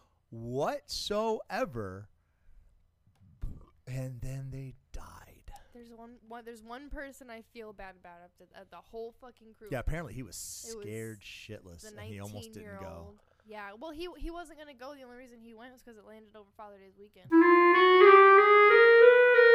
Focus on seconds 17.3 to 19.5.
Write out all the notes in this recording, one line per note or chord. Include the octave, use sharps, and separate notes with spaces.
E4
F4
F#4
G#4
G4
G#4
A#4
B4
A#4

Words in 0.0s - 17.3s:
whatsoever. And then they died. There's one, one. There's one person I feel bad about after uh, the whole fucking crew. Yeah, apparently he was It was scared shitless and he almost didn't go. Old. Yeah. Well, he he wasn't gonna go. The only reason he went was because it landed over Father Day's weekend.